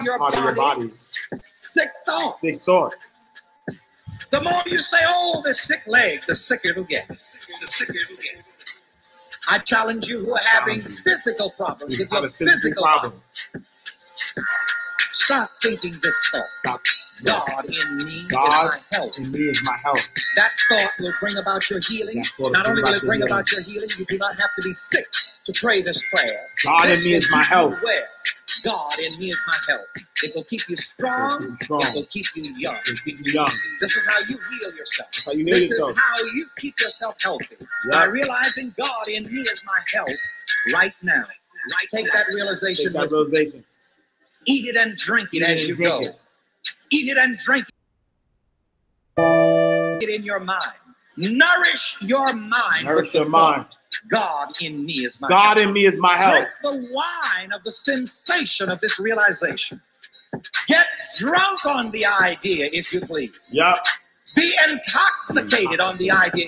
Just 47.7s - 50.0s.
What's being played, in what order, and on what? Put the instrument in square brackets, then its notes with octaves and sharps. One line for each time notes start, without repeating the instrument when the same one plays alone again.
[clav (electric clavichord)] E3 [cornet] D5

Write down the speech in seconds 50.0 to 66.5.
it in your mind. Nourish your mind. Nourish your mind. thought, God in me is my God health. in me is my health. Drink the wine of the sensation of this realization. Get drunk on the idea, if you please. Yep. Be intoxicated on the idea,